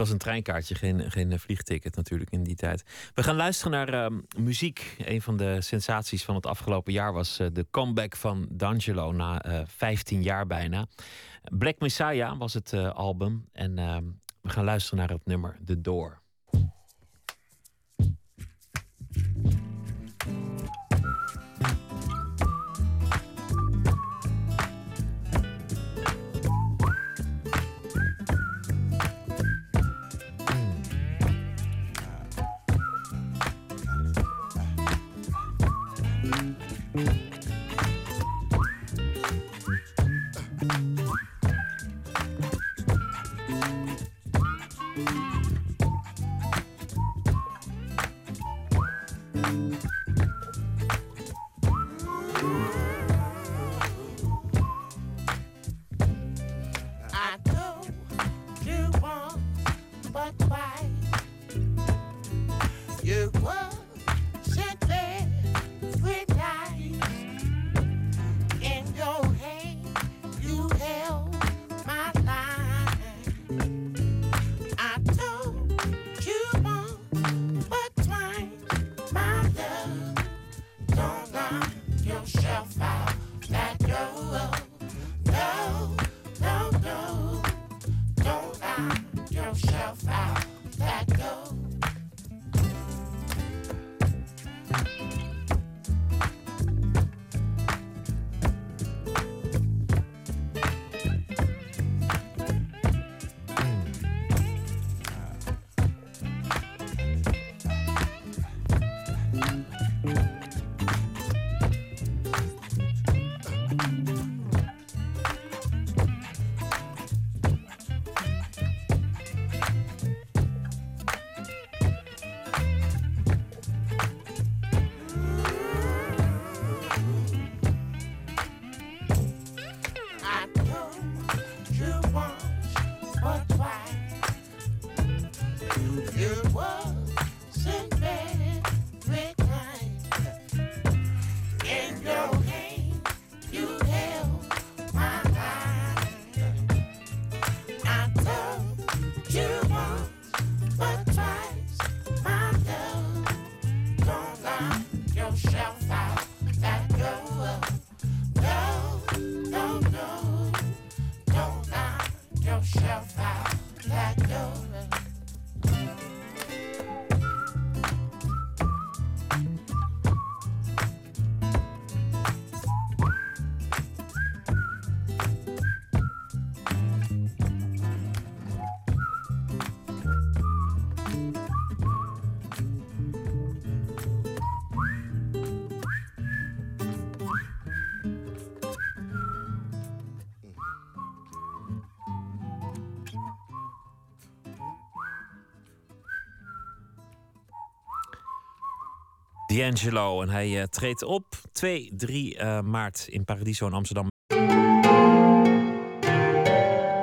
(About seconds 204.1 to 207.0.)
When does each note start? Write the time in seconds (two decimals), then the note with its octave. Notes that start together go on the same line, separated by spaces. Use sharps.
204.30 A3 G4
204.50 E4 A4
204.83 F3 A#3 G#4
205.45 F#4
206.03 D#3 F4 G4
206.45 G3 C#5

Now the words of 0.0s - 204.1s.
was een treinkaartje, geen, geen vliegticket natuurlijk in die tijd. We gaan luisteren naar uh, muziek. Een van de sensaties van het afgelopen jaar was eh, de comeback van D'Angelo na 15 eh, jaar bijna. Black Messiah was het eh, album en ehm, we gaan luisteren naar het nummer The Door. D'Angelo. En hij uh, treedt op 2, 3 uh, maart in Paradiso in Amsterdam.